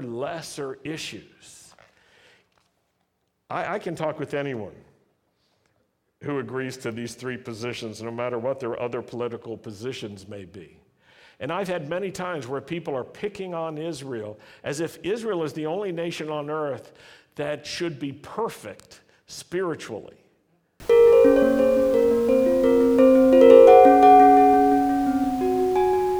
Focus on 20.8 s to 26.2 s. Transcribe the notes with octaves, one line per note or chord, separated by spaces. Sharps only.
G#4 A#4
G#4
C5
C#4
C#5
A#3
G#4 C5
C#4
A#3 A#4
A#3
C4 C5
F4
C4 A#4
C4
C4 C5
C4
F4 C5
A#4
G#4 C5
G#4 F#5
C#4
G#4 F#5
C#4
G#4
C#4
C#4
C#4
C4
C4
F#4
F#4
F#4 G#5
F#4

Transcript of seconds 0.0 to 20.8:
lesser issues. I, I can talk with anyone who agrees to these three positions, no matter what their other political positions may be. And I've had many times where people are picking on Israel as if Israel is the only nation on earth that should be perfect spiritually.